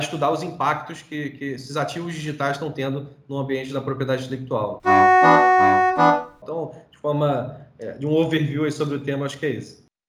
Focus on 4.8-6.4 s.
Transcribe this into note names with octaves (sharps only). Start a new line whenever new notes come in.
G2 F#4
E3 B3 D4
G2
E3 B3 D4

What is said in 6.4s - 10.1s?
Então, de forma é, de um overview sobre o tema, acho que é isso.